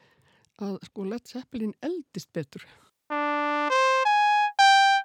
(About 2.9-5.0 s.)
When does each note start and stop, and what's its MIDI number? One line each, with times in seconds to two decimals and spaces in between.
3.11 3.66 62
3.70 4.03 72
4.05 4.46 80
4.59 4.98 79